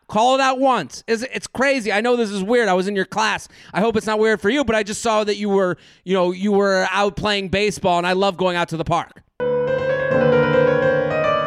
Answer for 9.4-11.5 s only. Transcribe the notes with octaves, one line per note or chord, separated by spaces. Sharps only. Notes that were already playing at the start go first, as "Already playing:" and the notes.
Already playing: D2 D3 B4 C5
C5
C5
C#5
C5
D#2 D3 C5
B4
A#4
B4
C5
C#5
C5
D#5
D5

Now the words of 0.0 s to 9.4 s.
Call it out once. It's crazy. I know this is weird. I was in your class. I hope it's not weird for you, but I just saw that you were, you know, you were out playing baseball, and I love going out to the park.